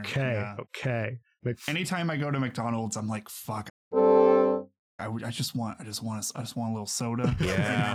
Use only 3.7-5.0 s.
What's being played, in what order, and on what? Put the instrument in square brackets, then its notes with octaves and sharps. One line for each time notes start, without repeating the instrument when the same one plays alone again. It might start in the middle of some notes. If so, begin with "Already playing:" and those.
[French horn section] G2 G3 C4 A4